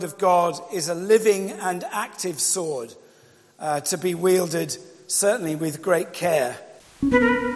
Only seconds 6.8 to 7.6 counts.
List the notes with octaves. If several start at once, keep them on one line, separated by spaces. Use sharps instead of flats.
C#4
B3 B4
A#4
B4